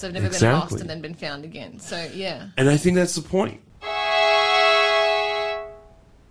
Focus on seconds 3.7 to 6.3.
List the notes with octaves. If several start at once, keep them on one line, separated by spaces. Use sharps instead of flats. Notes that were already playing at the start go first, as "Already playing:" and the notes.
G#4 E5 F#5 C#6 E6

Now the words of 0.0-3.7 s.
They've never been lost and then been found again. So yeah, And I think that's the point.